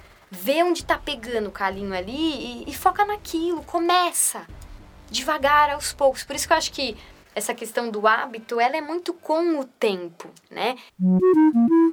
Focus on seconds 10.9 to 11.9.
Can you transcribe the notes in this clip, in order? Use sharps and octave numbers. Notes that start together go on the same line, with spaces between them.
F#3
F#4
D#4
A#3
E4